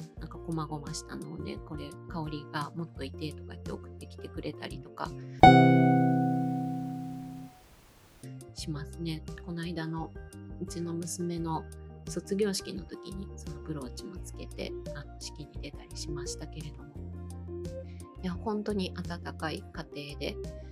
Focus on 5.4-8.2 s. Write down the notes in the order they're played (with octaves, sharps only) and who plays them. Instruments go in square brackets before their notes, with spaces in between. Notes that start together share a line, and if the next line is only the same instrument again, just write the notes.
[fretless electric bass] C3 E3 [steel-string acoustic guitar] F#5